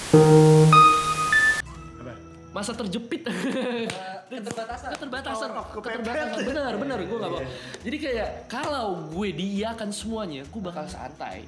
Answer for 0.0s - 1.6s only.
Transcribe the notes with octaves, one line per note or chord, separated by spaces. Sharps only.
D#3
D#6
A6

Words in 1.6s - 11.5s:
Apa? Masa terjepit. Keterbatasan. keterbatasan. Oh, keterbatasan. benar benar. Gue nggak mau. Jadi kayak kalau gue diiakan semuanya gue bakal santai.